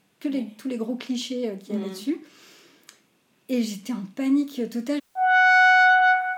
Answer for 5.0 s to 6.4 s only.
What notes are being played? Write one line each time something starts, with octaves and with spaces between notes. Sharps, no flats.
F#5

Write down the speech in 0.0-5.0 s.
que les, tous les gros clichés euh, qu'il y avait Mhm. dessus. Et j'étais en panique totale.